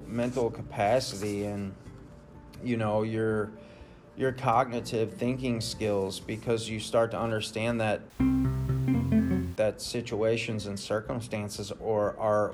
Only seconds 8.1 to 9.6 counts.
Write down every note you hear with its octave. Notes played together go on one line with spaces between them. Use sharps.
C2 C4
C3
C3
C4
F2 A#3
A3
C3
F#3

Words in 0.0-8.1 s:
mental capacity and you know your your cognitive thinking skills because you start to understand that